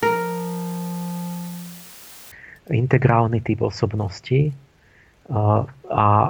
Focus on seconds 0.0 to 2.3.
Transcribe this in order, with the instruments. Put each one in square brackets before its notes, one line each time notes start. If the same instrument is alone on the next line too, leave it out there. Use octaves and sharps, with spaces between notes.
[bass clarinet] F3 [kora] A#4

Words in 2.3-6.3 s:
Integrálny typ osobnosti a